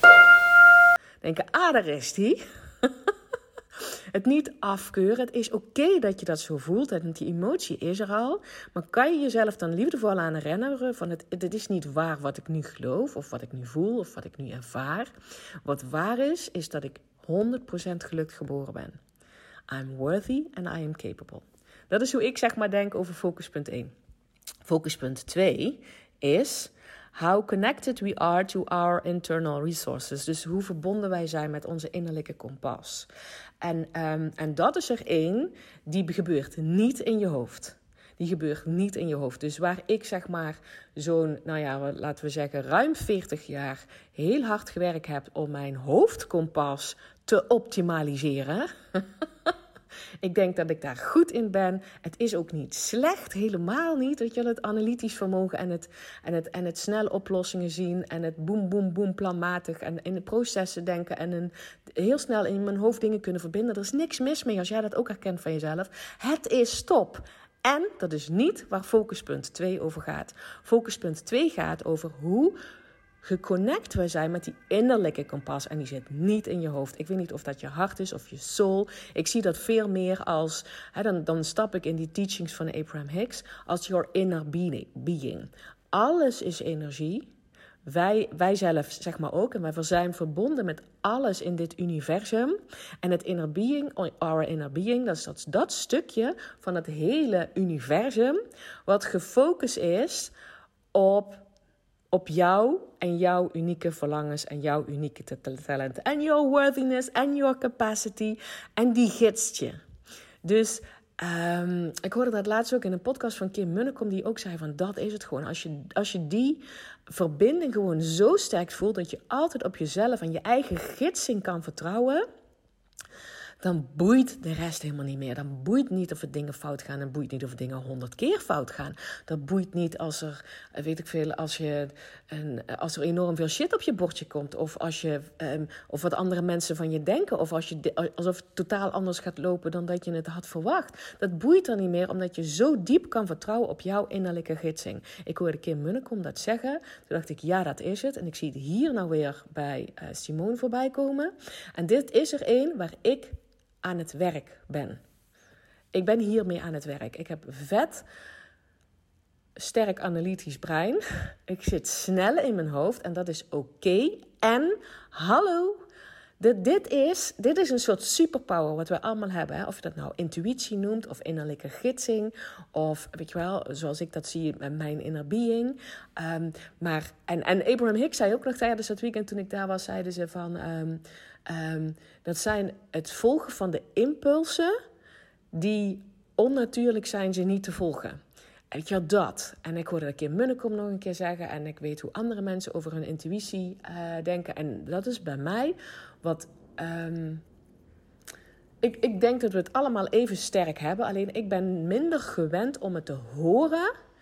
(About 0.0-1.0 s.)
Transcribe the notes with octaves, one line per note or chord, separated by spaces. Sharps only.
F5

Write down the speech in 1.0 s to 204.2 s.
Denken: ah, daar is die. het niet afkeuren. Het is oké dat je dat zo voelt. En die emotie is er al. Maar kan je jezelf dan liefdevol aan herinneren van het, het is niet waar wat ik nu geloof. Of wat ik nu voel. Of wat ik nu ervaar. Wat waar is, is dat ik 100% gelukt geboren ben. I'm worthy and I am capable. Dat is hoe ik zeg maar denk over focuspunt 1. Focuspunt 2 is how connected we are to our internal resources. Dus hoe verbonden wij zijn met onze innerlijke kompas. En, um, en dat is er één die gebeurt niet in je hoofd. Die gebeurt niet in je hoofd. Dus waar ik zeg maar zo'n, nou ja, laten we zeggen, ruim 40 jaar heel hard gewerkt heb om mijn hoofdkompas te optimaliseren. Ik denk dat ik daar goed in ben. Het is ook niet slecht, helemaal niet. Weet je, het analytisch vermogen en het, en het, en het snel oplossingen zien en het boem, boem, boem planmatig en in de processen denken en een, heel snel in mijn hoofd dingen kunnen verbinden. Er is niks mis mee als jij dat ook herkent van jezelf. Het is stop. En dat is niet waar focuspunt 2 over gaat. Focuspunt 2 gaat over hoe geconnect we zijn met die innerlijke kompas. En die zit niet in je hoofd. Ik weet niet of dat je hart is of je soul. Ik zie dat veel meer als, hè, dan, dan stap ik in die teachings van Abraham Hicks, als your inner being. Alles is energie. Wij, wij zelf, zeg maar ook, en wij zijn verbonden met alles in dit universum. En het inner being, our inner being, dat is dat, dat stukje van het hele universum, wat gefocust is op op jou en jouw unieke verlangens en jouw unieke talenten. En your worthiness en your capacity. En die gidst je. Dus um, ik hoorde dat laatst ook in een podcast van Kim Munnekom, die ook zei van dat is het gewoon. Als je, als je die verbinding gewoon zo sterk voelt, dat je altijd op jezelf en je eigen gidsing kan vertrouwen dan boeit de rest helemaal niet meer. Dan boeit niet of er dingen fout gaan. Dan boeit niet of dingen honderd keer fout gaan. Dat boeit niet als er, eh, weet ik veel, als, je een, eh, als er enorm veel shit op je bordje komt. Of, als je, um, of wat andere mensen van je denken. Of als je, alsof het totaal anders gaat lopen dan dat je het had verwacht. Dat boeit dan niet meer, omdat je zo diep kan vertrouwen op jouw innerlijke gidsing. Ik hoorde Kim Munnekom dat zeggen. Toen dacht ik, ja, dat is het. En ik zie het hier nou weer bij uh, Simone voorbij komen. En dit is er één waar ik aan het werk ben. Ik ben hiermee aan het werk. Ik heb vet sterk analytisch brein. Ik zit snel in mijn hoofd en dat is oké. En hallo, dit, is, dit is een soort superpower wat we allemaal hebben. Hè? Of je dat nou intuïtie noemt, of innerlijke gidsing, of weet je wel, zoals ik dat zie met mijn inner being. Um, maar, en, en Abraham Hicks zei ook nog tijdens dat weekend toen ik daar was, zeiden ze van, um, um, dat zijn het volgen van de impulsen die onnatuurlijk zijn ze niet te volgen. Weet je dat? En ik hoorde dat keer Munnekom nog een keer zeggen. En ik weet hoe andere mensen over hun intuïtie uh, denken. En dat is bij mij wat. Um, ik, ik denk dat we het allemaal even sterk hebben. Alleen ik ben minder gewend om het te horen.